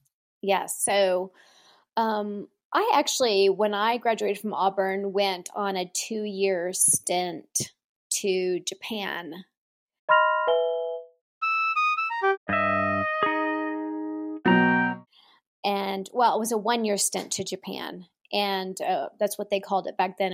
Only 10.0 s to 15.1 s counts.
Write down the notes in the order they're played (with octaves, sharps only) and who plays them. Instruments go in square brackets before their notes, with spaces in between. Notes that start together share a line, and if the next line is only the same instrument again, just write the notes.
[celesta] D#5 B5 C6 F6 A#6 F7
B4 E5 G#5 G7
[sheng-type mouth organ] E6
D#6
E6
A#5
G4
[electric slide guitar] G2 E5 [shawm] D#5
[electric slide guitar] D#4 G#4
[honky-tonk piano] B2 F#3 [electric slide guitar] B3 A#5 [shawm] G5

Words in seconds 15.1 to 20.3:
And well, it was a one year stint to Japan. And uh, that's what they called it back then.